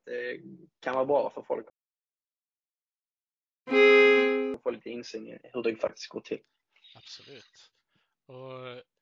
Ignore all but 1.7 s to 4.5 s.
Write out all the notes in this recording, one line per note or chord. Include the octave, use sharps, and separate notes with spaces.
C4 G#4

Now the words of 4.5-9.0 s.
att få lite insyn i hur det faktiskt går till. Absolut. Och